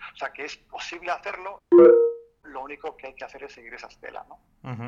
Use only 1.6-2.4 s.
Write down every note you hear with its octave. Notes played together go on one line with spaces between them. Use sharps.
F4
B4
A#4